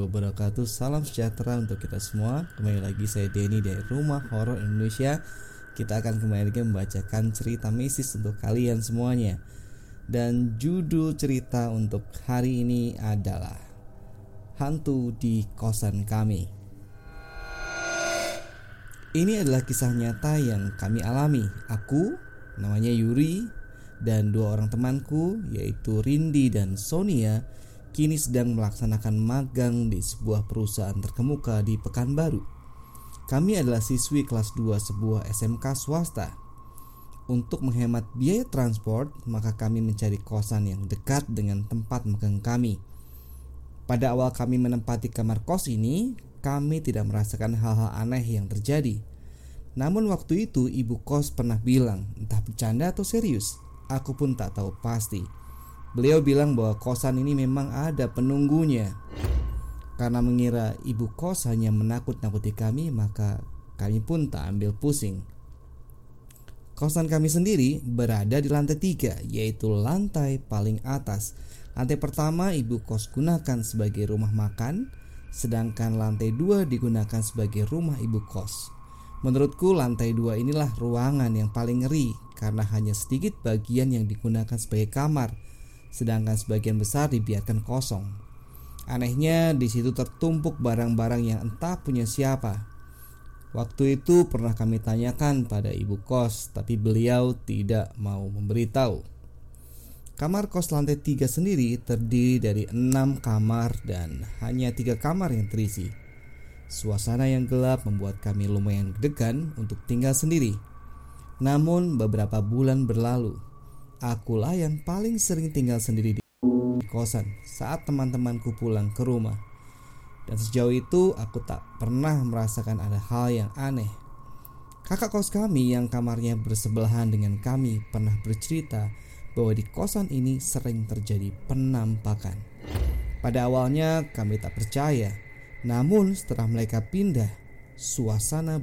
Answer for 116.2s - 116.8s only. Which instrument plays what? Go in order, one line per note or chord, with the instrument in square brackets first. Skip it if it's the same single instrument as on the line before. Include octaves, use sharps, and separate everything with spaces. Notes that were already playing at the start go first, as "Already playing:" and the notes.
[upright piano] B2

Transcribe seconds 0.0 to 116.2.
wabarakatuh. Salam sejahtera untuk kita semua. Kembali lagi saya Denny dari Rumah Horor Indonesia. Kita akan kembali lagi membacakan cerita mistis untuk kalian semuanya Dan judul cerita untuk hari ini adalah Hantu di kosan kami Ini adalah kisah nyata yang kami alami Aku, namanya Yuri Dan dua orang temanku yaitu Rindi dan Sonia kini sedang melaksanakan magang di sebuah perusahaan terkemuka di Pekanbaru. Kami adalah siswi kelas 2 sebuah SMK swasta. Untuk menghemat biaya transport, maka kami mencari kosan yang dekat dengan tempat magang kami. Pada awal kami menempati kamar kos ini, kami tidak merasakan hal-hal aneh yang terjadi. Namun waktu itu ibu kos pernah bilang, entah bercanda atau serius, aku pun tak tahu pasti. Beliau bilang bahwa kosan ini memang ada penunggunya. Karena mengira ibu kos hanya menakut-nakuti kami, maka kami pun tak ambil pusing. Kosan kami sendiri berada di lantai tiga, yaitu lantai paling atas. Lantai pertama ibu kos gunakan sebagai rumah makan, sedangkan lantai dua digunakan sebagai rumah ibu kos. Menurutku lantai dua inilah ruangan yang paling ngeri karena hanya sedikit bagian yang digunakan sebagai kamar sedangkan sebagian besar dibiarkan kosong. Anehnya di situ tertumpuk barang-barang yang entah punya siapa. Waktu itu pernah kami tanyakan pada ibu kos, tapi beliau tidak mau memberitahu. Kamar kos lantai tiga sendiri terdiri dari enam kamar dan hanya tiga kamar yang terisi. Suasana yang gelap membuat kami lumayan degan untuk tinggal sendiri. Namun beberapa bulan berlalu, Akulah yang paling sering tinggal sendiri di